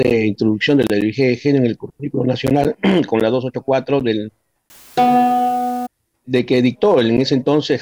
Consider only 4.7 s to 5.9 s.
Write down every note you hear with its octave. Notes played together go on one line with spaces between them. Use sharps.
B3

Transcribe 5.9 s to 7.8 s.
de que dictó en ese entonces